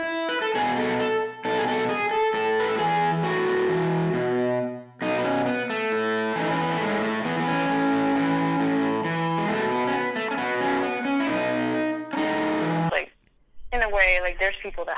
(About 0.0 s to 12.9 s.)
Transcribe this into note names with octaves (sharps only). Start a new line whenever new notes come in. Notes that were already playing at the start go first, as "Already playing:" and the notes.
Already playing: E4
B4
A4
B2 G#4
A4
A4
B2 A4
G#4
A4
G#4
A4
A2 A4
B4
A4
E3 G#4
A2 F#4
E3
B2
B2 D#4
B3
C#4
B3
A3
A2
E3 D#4
C#4
B3
A3
A2 G#3
A3
E3 B3
B3
C#4
A2
E3
A2
E3
G#3
B2 A3
B3
C#4
B3
A3
C#4
B2 B3
C#4
B3
C#4
E4
B2 D#4
C#4
A2 D#4
E3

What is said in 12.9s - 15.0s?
like in a way like there's people that